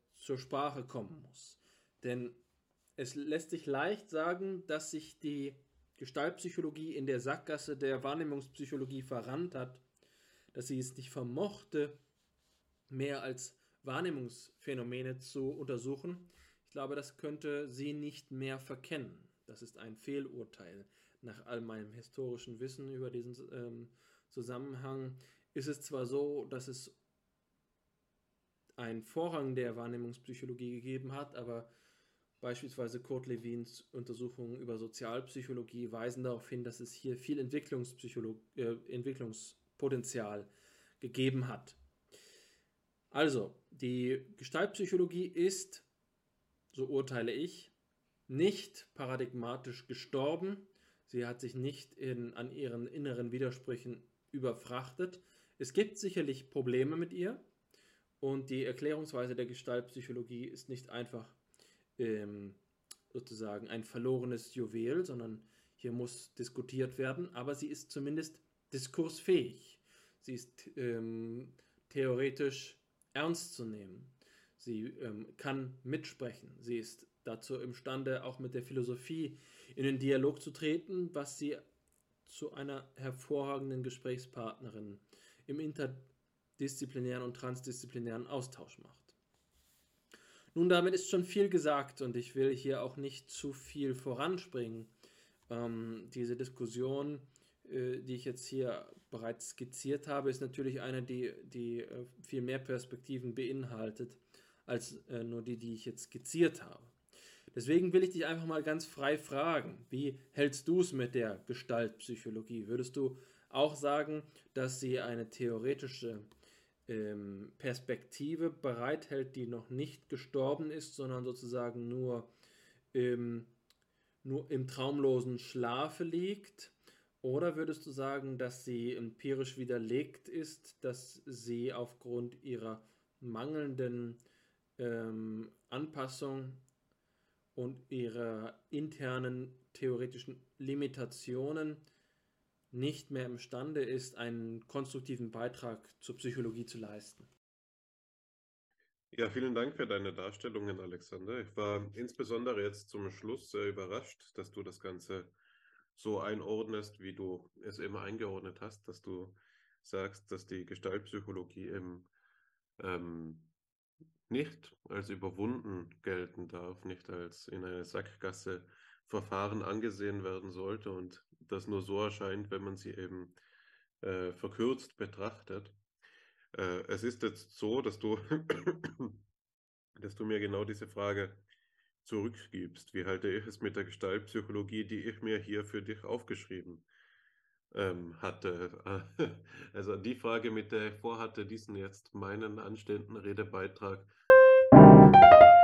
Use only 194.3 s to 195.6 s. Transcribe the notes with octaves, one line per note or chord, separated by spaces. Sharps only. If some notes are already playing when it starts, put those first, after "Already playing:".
Already playing: C5
D2 C3 D#3 G3
G5
F5
D#5
F5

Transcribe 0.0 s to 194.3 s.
zur Sprache kommen muss. Denn es lässt sich leicht sagen, dass sich die Gestaltpsychologie in der Sackgasse der Wahrnehmungspsychologie verrannt hat, dass sie es nicht vermochte, mehr als Wahrnehmungsphänomene zu untersuchen. Ich glaube, das könnte sie nicht mehr verkennen. Das ist ein Fehlurteil. Nach all meinem historischen Wissen über diesen ähm, Zusammenhang ist es zwar so, dass es einen Vorrang der Wahrnehmungspsychologie gegeben hat, aber Beispielsweise Kurt Lewins Untersuchungen über Sozialpsychologie weisen darauf hin, dass es hier viel äh, Entwicklungspotenzial gegeben hat. Also, die Gestaltpsychologie ist, so urteile ich, nicht paradigmatisch gestorben. Sie hat sich nicht in, an ihren inneren Widersprüchen überfrachtet. Es gibt sicherlich Probleme mit ihr und die Erklärungsweise der Gestaltpsychologie ist nicht einfach ähm, sozusagen ein verlorenes Juwel, sondern hier muss diskutiert werden, aber sie ist zumindest diskursfähig. Sie ist ähm, theoretisch ernst zu nehmen. Sie ähm, kann mitsprechen. Sie ist dazu imstande, auch mit der Philosophie in den Dialog zu treten, was sie zu einer hervorragenden Gesprächspartnerin im interdisziplinären und transdisziplinären Austausch macht. Nun, damit ist schon viel gesagt und ich will hier auch nicht zu viel voranspringen. Ähm, diese Diskussion, äh, die ich jetzt hier bereits skizziert habe, ist natürlich eine, die, die äh, viel mehr Perspektiven beinhaltet als äh, nur die, die ich jetzt skizziert habe. Deswegen will ich dich einfach mal ganz frei fragen, wie hältst du es mit der Gestaltpsychologie? Würdest du auch sagen, dass sie eine theoretische ähm, Perspektive bereithält, die noch nicht gestorben ist, sondern sozusagen nur, ähm, nur im traumlosen Schlafe liegt? Oder würdest du sagen, dass sie empirisch widerlegt ist, dass sie aufgrund ihrer mangelnden ähm, Anpassung und ihrer internen theoretischen Limitationen nicht mehr imstande ist, einen konstruktiven Beitrag zur Psychologie zu leisten? Ja, vielen Dank für deine Darstellungen, Alexander. Ich war insbesondere jetzt zum Schluss sehr überrascht, dass du das Ganze so einordnest, wie du es immer eingeordnet hast, dass du sagst, dass die Gestaltpsychologie eben ähm, nicht als überwunden gelten darf, nicht als in eine Sackgasse Verfahren angesehen werden sollte und das nur so erscheint, wenn man sie eben äh, verkürzt betrachtet. Äh, es ist jetzt so, dass du, dass du mir genau diese Frage zurückgibst. Wie halte ich es mit der Gestaltpsychologie, die ich mir hier für dich aufgeschrieben ähm, hatte? Also die Frage, mit der ich vorhatte, diesen jetzt meinen anstehenden Redebeitrag